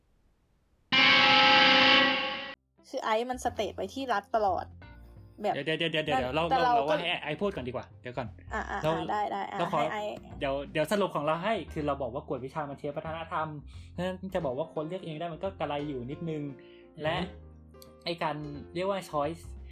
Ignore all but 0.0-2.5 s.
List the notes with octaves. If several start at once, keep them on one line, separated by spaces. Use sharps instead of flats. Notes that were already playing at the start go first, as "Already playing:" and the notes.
C4 C#4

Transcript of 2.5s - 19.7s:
คือไอซ์มัน state ไปที่รัฐตลอด แบบเดี๋ยวเดี๋ยวเดี๋ยวเดี๋ยวเดี๋ยวเราแต่เราเราเราว่าก็ให้ไอซ์พูดก่อนดีกว่าเดี๋ยวก่อนอ่าอ่าเราได้ได้อ่าเราขอให้ไอซ์เดี๋ยวเดี๋ยวสรุปของเราให้คือเราบอกว่ากวดวิชามัน shape วัฒนธรรม นั้นจะบอกว่าคนเลือกเองได้มันก็กระไรอยู่นิดนึงและไอการ เรียกว่า choice